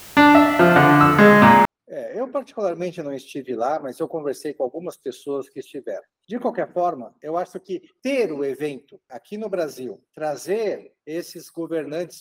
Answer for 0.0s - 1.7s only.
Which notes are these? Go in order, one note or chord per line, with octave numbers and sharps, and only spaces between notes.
D4
E5
F3
D3
E6
G#3
A#2